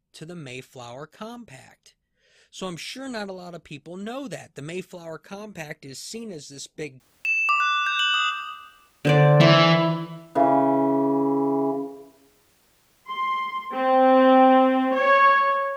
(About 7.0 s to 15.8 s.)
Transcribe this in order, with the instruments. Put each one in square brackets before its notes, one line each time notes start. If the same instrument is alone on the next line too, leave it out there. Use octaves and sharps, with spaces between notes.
[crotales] E7
D6
F#6
G6
F#7
D#6
[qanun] D3 C5 D5
[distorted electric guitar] E3 [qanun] E4
[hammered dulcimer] C#3 E3
[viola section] C6
C4
C#5